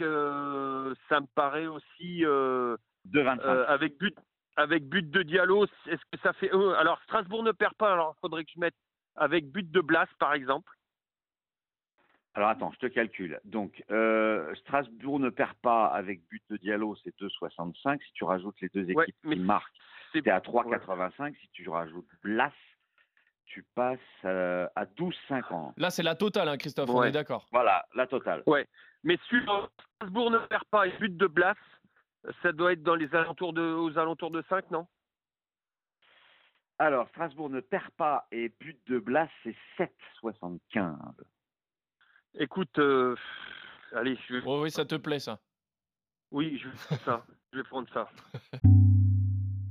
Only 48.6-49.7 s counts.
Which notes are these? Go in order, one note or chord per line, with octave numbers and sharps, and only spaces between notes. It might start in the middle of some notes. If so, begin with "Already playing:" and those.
G2 B3 C#4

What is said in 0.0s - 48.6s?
euh, ça me paraît aussi euh, 2,25. euh, avec but avec but de Diallo. Est-ce que ça fait euh, Alors Strasbourg ne perd pas. Alors il faudrait que je mette avec but de Blas par exemple. Alors attends, je te calcule. Donc, euh, Strasbourg ne perd pas avec but de Diallo, c'est 2,65. Si tu rajoutes les deux équipes Ouais, qui marquent, C'est t'es à 3,85. Si tu rajoutes Blas, tu passes euh, à 12,50. Là, c'est la totale, hein, Christophe, on Ouais. est d'accord. Voilà, la totale. Mais sur Strasbourg ne perd pas et but de Blas, ça doit être dans les alentours de aux alentours de 5, non? Alors, Strasbourg ne perd pas et but de Blas, c'est 7,75. Écoute, euh, allez, je vais, Oh, oui, ça te plaît, ça. oui, je vais prendre ça. Je vais prendre ça.